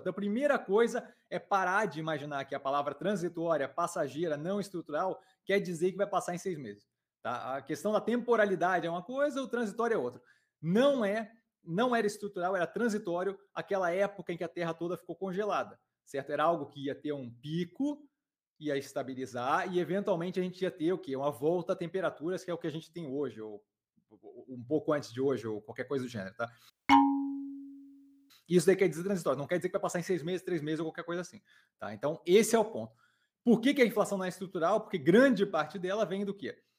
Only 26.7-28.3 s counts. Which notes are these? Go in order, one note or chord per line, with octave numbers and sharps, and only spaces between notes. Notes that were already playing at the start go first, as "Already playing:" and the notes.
C#4 G#5 A#5 C6